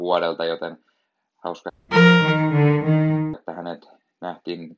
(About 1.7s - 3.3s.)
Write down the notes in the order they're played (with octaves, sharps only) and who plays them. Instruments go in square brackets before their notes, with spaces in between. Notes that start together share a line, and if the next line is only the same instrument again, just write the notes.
[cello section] F3 [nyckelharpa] A#4
[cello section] D#3
D3
D#3